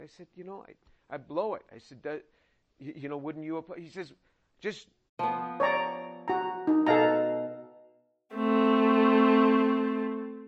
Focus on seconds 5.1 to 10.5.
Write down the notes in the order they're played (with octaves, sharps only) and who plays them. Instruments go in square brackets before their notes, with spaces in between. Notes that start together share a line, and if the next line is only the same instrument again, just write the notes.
[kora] F3 B3
[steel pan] C#5 D5 A#5
F#4 A#5
D#4
[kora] B2 [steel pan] A4 F5 A#5
[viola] A3 C4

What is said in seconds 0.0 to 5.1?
I said, you know, I, I blow it. I said, you, you, know, wouldn't you, he says, just